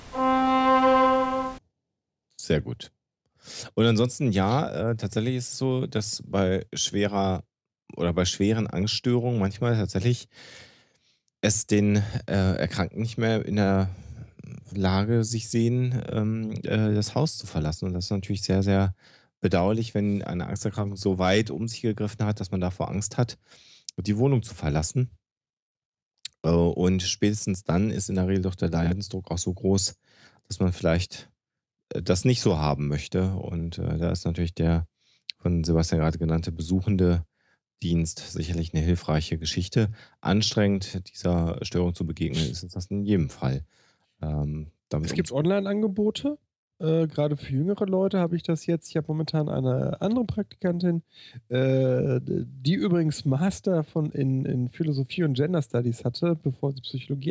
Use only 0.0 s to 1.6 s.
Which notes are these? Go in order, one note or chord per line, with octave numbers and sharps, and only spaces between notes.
C4 C5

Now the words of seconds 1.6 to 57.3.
Sehr gut. Und ansonsten, ja, äh, tatsächlich ist es so, dass bei schwerer oder bei schweren Angststörungen manchmal tatsächlich es den äh, Erkrankten nicht mehr in der Lage sich sehen, ähm, äh, das Haus zu verlassen. Und das ist natürlich sehr, sehr bedauerlich, wenn eine Angsterkrankung so weit um sich gegriffen hat, dass man davor Angst hat, die Wohnung zu verlassen. Äh, und spätestens dann ist in der Regel doch der Leidensdruck auch so groß, dass man vielleicht äh, das nicht so haben möchte. Und äh, da ist natürlich der von Sebastian gerade genannte besuchende Dienst sicherlich eine hilfreiche Geschichte. Anstrengend dieser Störung zu begegnen, ist das in jedem Fall. Ähm, es gibt Online-Angebote, äh, gerade für jüngere Leute habe ich das jetzt. Ich habe momentan eine andere Praktikantin, äh, die übrigens Master von in, in, Philosophie und Gender Studies hatte, bevor sie Psychologie